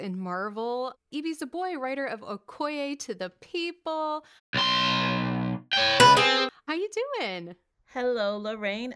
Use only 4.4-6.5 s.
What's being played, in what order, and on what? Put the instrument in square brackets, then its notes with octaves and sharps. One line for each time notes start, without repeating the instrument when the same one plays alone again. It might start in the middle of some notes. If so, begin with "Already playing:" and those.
[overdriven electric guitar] B1 C6
C#5 G5
[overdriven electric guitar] C#2 [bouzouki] B4
[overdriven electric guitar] C4 [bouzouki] G#4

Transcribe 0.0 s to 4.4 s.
in Marvel. Ibi Zoboi, writer of Okoye to the People.